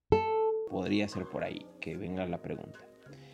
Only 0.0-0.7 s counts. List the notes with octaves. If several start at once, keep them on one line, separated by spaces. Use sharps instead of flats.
A4